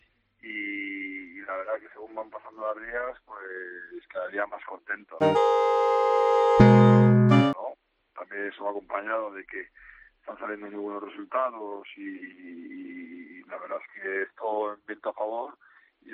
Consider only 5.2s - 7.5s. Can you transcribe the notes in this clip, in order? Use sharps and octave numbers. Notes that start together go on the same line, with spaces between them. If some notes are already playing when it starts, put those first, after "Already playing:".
G2 D#3 A#4
G#4 A#4 C5
B2 G#3
C#3 D5